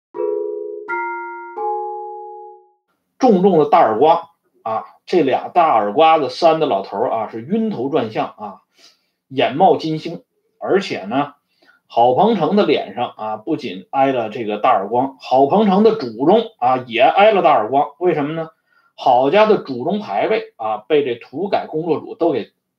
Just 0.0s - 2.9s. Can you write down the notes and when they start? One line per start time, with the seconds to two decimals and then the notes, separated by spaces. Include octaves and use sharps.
0.14 F4 G#4 A4 B4
0.88 F4 A#5 F6 B6 C7
1.57 F#4 A4 G#5